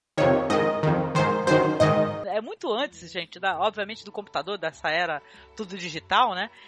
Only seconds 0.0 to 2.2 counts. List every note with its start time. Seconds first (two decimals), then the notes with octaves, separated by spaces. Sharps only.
0.18 F2 C3 D#3 C#5
0.50 G#2 D#3 D#5
0.83 F2 D#3
1.15 G#2 D#3 C5
1.47 F#2 D#3 C5
1.80 G#2 D#3 D#5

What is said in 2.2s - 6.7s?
É muito antes, gente, da, obviamente, do computador, dessa era tudo digital, né?